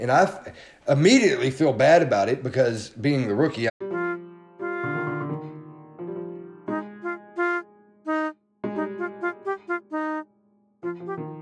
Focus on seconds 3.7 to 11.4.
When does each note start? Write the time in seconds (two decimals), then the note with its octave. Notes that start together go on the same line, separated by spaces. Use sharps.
3.80 G3
3.91 F3 F4
4.59 G3 F4
4.84 D3
4.95 D#3
5.07 D3
5.20 D3
5.29 D#3
5.99 F3
6.07 G3
6.16 F3
6.68 G#3 D#4
7.03 F4
7.37 F4
8.06 D#4
8.64 G#3
8.75 G3 D#4
8.98 F4
9.21 F4
9.45 G4
9.68 F4
9.91 D#4
10.83 F3 F4
11.00 F3
11.06 G4
11.17 D#3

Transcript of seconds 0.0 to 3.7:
and I immediately feel bad about it because being the rookie,